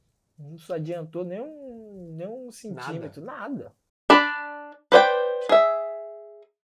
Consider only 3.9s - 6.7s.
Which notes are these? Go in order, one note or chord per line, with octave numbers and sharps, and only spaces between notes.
D4 D5 A5 B5
B4 C5 D5 G5
G#4 E5